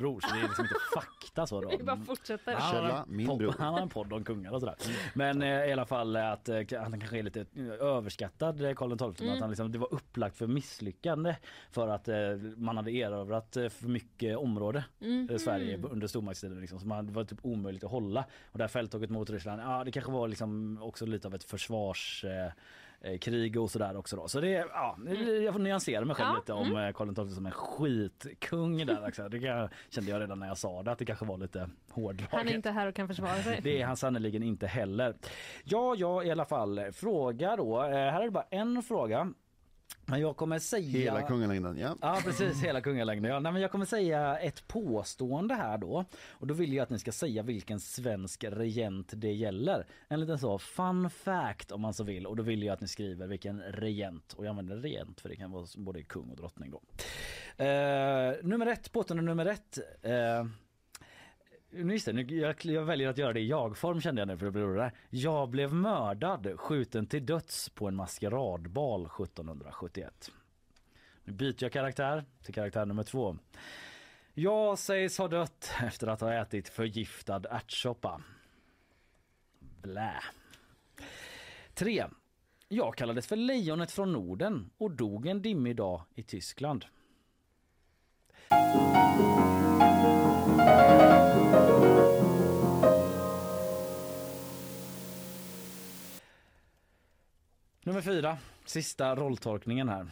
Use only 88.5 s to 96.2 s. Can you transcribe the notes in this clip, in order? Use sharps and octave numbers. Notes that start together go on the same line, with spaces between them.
G#1 F5 G#5
F#2 C#3 G#3
G#1 F#5 A#5
F#2 C#3 G#3
F#2
D#3 A#3
F#2 F5 G#5
D#3 A#3
F1
D#2 D#3
F5
F1 D#5 F#5
C#5 F5
D#2 D#3 C#5 F5
D#5 F#5
F2 C#5 F5
C3 D#3 G#3
F2 C5 D#5
A#4 C#5
C3 D#3 G#3
F#4 A#4
F2 A#4 C#5
C3 F3
F2
C3 F3
F#2 C5 D#5